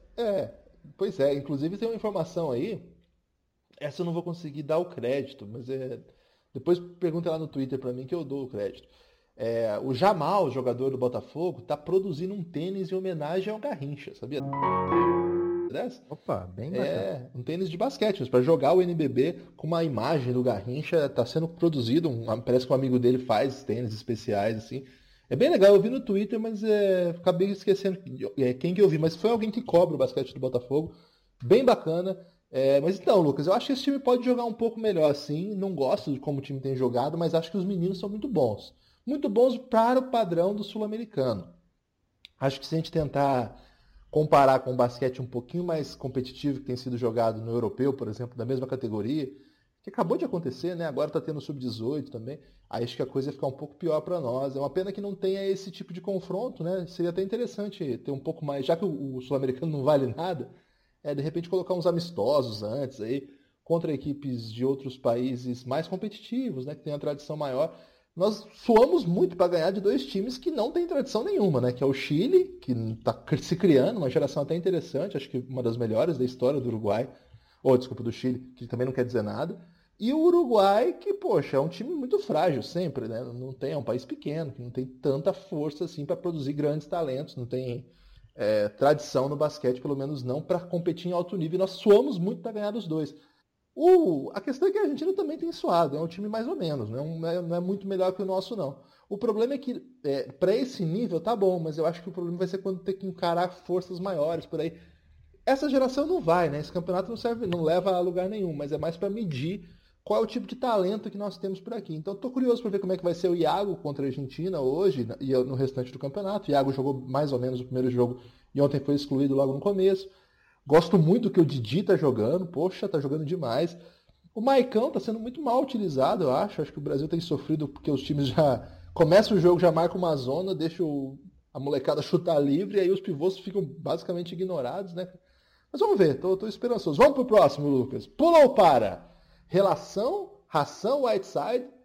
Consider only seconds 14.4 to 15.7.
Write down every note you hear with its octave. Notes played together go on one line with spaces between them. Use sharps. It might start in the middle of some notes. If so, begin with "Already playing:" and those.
Already playing: C#3
B5
F#2 A#5 C#6
C#6
F3 G#5 B5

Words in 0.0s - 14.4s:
mas é, é, Pois é, inclusive tem uma informação aí, essa eu não vou conseguir dar o crédito, mas é. Depois pergunta lá no Twitter para mim que eu dou o crédito. É, o Jamal, jogador do Botafogo, está produzindo um tênis em homenagem ao Garrincha, sabia